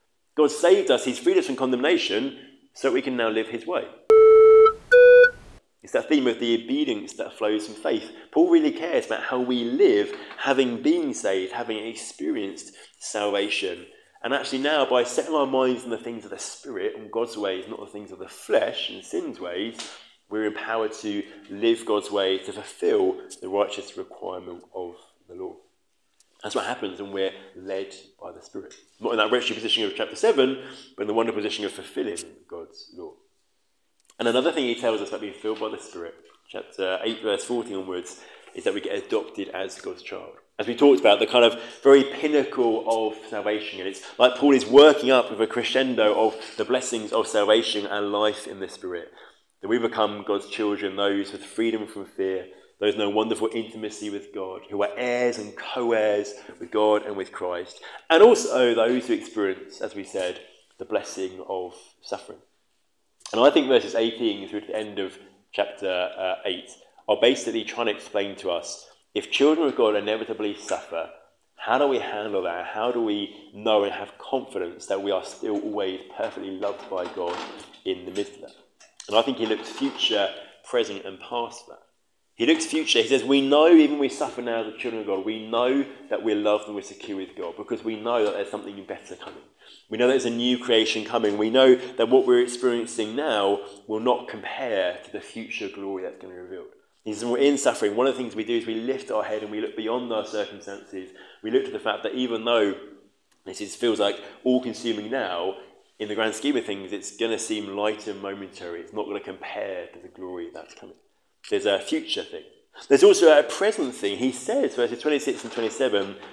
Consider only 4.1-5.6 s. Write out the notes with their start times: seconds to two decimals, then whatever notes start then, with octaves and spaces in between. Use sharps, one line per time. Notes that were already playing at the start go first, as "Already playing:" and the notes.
Already playing: A4
4.92 B4